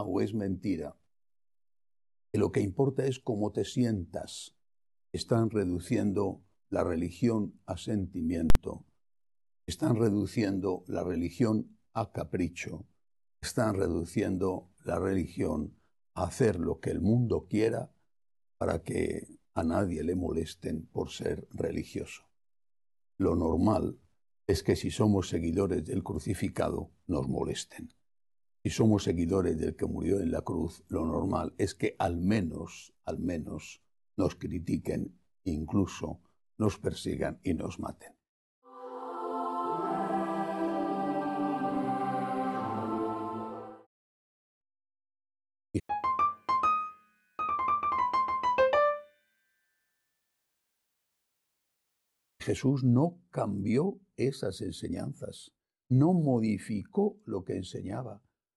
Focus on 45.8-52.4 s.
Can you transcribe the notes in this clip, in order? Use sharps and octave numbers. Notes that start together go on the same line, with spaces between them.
G#5
C6
D6
C6
D#6
D#6
D6
C6
D6
D6
C6
B5
C6
C6
B5
C5
D5